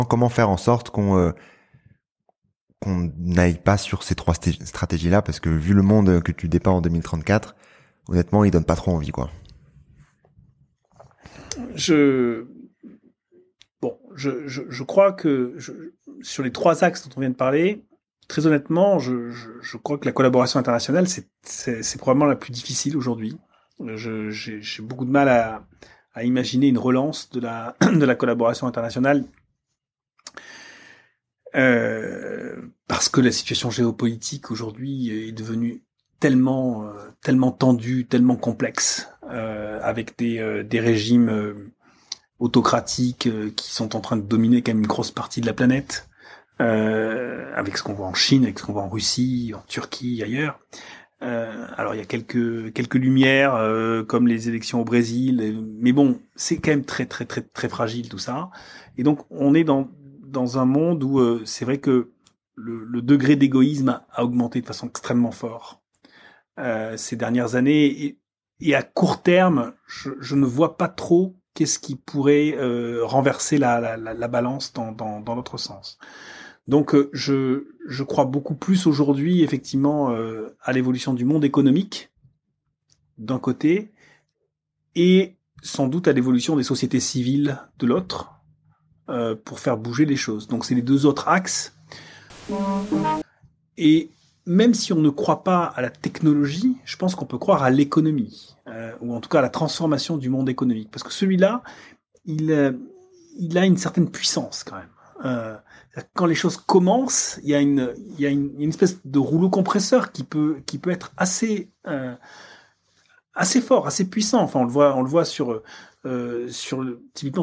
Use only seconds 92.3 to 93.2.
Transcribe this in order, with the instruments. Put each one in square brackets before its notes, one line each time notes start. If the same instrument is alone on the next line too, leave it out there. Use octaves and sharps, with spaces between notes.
[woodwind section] G3 [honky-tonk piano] G#3
[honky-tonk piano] D#3 [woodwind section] G3
[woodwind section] D#4